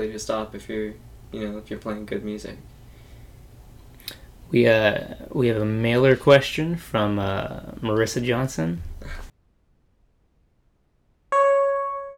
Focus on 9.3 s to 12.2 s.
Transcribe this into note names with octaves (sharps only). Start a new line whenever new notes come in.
C#5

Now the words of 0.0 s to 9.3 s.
you to stop if you're, you know, if you're playing good music. We uh we have a mailer question from uh, Marissa Johnson,